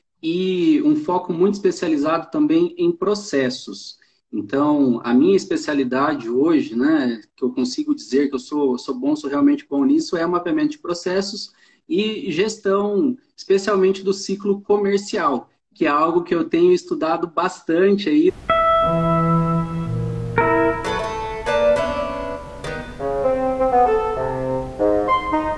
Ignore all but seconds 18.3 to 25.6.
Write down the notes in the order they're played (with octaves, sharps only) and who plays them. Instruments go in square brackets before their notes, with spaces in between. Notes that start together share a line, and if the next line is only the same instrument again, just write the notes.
[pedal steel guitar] E5
[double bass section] E3
A#2
[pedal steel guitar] E4 A#4
[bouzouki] F#3 A4 B4
A3 A4
A#3 B4 D5 A5
B3 C#4 D4 E5
D#3 B3
[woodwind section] C#3
C4
C4
B3
A4
C3
G#2
C6
D#4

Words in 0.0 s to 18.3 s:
e um foco muito especializado também em processos. Então, a minha especialidade hoje, né, que eu consigo dizer que eu sou, sou bom, sou realmente bom nisso, é mapeamento de processos e gestão, especialmente do ciclo comercial que é algo que eu tenho estudado bastante aí